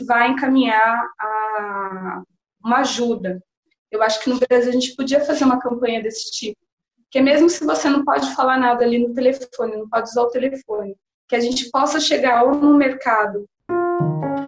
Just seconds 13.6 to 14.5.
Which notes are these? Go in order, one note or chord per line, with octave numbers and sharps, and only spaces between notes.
F4
D#3
C#4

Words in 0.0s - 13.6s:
vai encaminhar a, uma ajuda. Eu acho que no Brasil a gente podia fazer uma campanha desse tipo. Que mesmo se você não pode falar nada ali no telefone, não pode usar o telefone, que a gente possa chegar ou no mercado